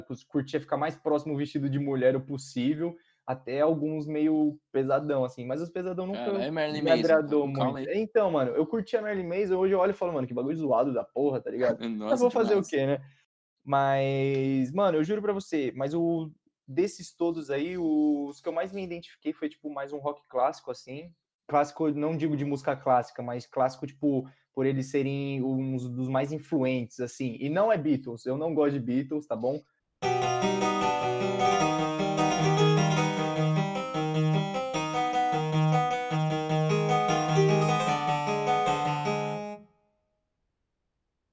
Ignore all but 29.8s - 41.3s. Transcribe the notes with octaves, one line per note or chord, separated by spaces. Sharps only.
B2 G4
B2 F4
G3 D#4
B3 D#4
B2 D4
B2
G3
B3
G4
F4
D#3 D#4
D#3
G3
B3 D#4
F4
D#3
G4
D#3 G#4
G3 F4
F4
B3 D#4
D#3
D#3
G3
C4
D#3
D#3
G3
C4
D#3 D#4
B3
B3
D#3
D#3
B3
B3
D#3
D#3
D#3
G#3
B3
D#3 F4
D#3
G4
G#3
D#5
B3
C5
D3 D5
D3
G#3
B3
D3 C5
D3
G#3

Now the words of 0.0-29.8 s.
Que os- curtia ficar mais próximo vestido de mulher o possível, até alguns meio pesadão, assim, mas os pesadão nunca Marilyn me Manson, agradou muito. Então, mano, eu curti a Marilyn Manson, hoje eu olho e falo, mano, que bagulho zoado da porra, tá ligado? Mas Nossa, vou fazer o quê, né? Mas, mano, eu juro pra você, mas o desses todos aí, os que eu mais me identifiquei foi, tipo, mais um rock clássico, assim. Clássico, não digo de música clássica, mas clássico, tipo, por eles serem uns dos mais influentes, assim. E não é Beatles, eu não gosto de Beatles, tá bom?